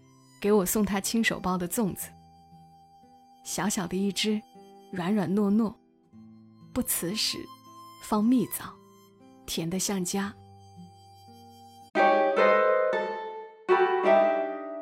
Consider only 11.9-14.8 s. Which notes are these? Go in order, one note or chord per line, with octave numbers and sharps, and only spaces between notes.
D#4 G4 G#4 C#5
A4 B4 C5 D#5
A4
F#4 G4 A4 B5
D4 D#4 G4 E5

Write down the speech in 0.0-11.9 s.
给我送她亲手包的粽子。小小的一只，软软糯糯，不瓷实，放蜜枣，甜得像家。